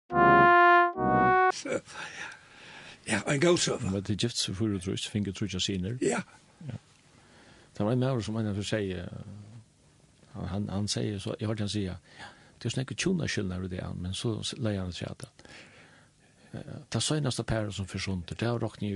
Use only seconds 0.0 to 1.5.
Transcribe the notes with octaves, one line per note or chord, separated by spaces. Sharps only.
D2 C#3 E3 G3 B3 F4
C2 B2 F#3 A#3 D#4 F#4